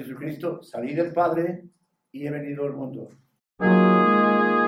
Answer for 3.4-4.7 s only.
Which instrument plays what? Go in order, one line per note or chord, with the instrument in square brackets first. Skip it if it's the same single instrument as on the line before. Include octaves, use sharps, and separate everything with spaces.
[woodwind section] D#3 A#3 F4 G#4 [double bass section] F#3
[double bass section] G#3